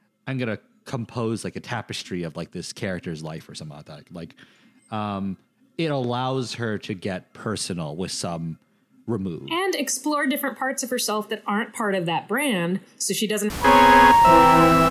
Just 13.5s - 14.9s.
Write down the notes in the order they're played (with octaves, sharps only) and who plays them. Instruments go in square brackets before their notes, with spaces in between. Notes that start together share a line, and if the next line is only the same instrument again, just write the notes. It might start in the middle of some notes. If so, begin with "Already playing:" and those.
[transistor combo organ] B3 C4 G#4 [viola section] C#5 [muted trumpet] A#5
[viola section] E3 C4 [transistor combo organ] E5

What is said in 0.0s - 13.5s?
I'm gonna compose like a tapestry of like this character's life or something like that. Like, um, it allows her to get personal with some remove. and explore different parts of herself that aren't part of that brand so she doesn't